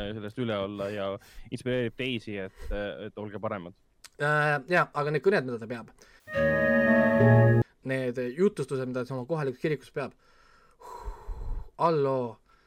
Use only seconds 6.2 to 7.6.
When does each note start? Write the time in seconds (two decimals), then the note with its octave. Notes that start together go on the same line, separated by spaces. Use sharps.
6.34 D#2 A2 C#5 D#5
6.86 A3
7.20 A#2 G#4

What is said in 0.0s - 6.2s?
sellest üle olla ja inspireerib teisi, et, et olge paremad äh,. jaa, aga need kõned, mida ta peab,